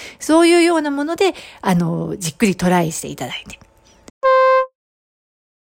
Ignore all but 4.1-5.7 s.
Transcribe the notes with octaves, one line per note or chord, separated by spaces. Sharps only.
C5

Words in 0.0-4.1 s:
そういうようなもので、あの、じっくりトライしていただいて。